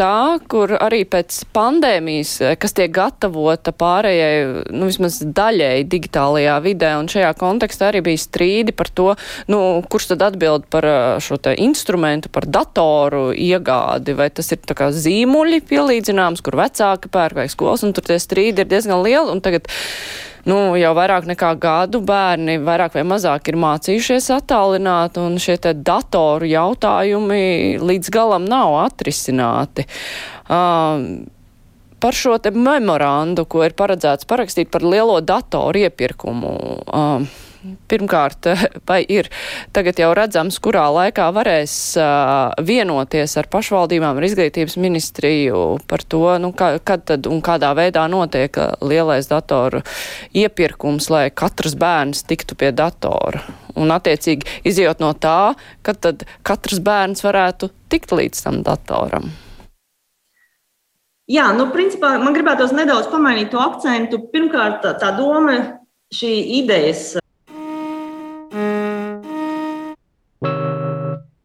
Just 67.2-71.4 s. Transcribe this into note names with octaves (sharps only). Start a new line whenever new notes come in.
D#4
G#3
D#4
C3 D#3 C#5 E6